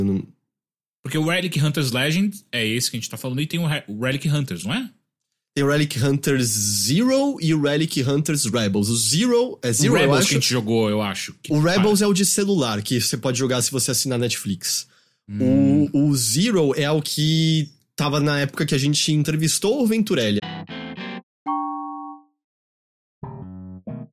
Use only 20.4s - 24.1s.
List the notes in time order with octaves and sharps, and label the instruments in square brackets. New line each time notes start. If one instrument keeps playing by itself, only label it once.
[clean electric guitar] G2 E3 B4 F#5
E2 A3 C4
F#3 G3 A#3 C4
[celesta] D4 G5 A#5 C#6
[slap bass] D1 C3
F#2
B2 D#3 G#3 A3